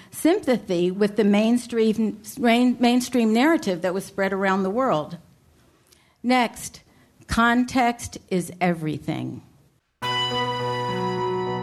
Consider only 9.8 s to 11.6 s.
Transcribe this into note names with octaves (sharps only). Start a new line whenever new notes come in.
B2 B5
B3
B2
F#3
F#3
B2